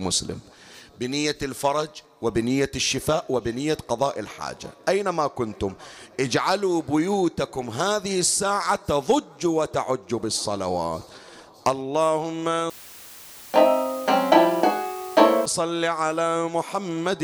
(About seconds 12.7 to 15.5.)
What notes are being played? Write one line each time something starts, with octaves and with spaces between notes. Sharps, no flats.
C4 D#4 E5
F#3 C4 C#4
F3 G3 E4 G5 B5
F#4 G#4
A3 A#3 E4 C5 C#5